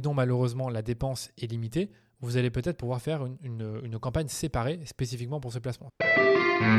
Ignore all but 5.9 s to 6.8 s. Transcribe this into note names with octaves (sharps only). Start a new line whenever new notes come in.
E5
G4
F4
A2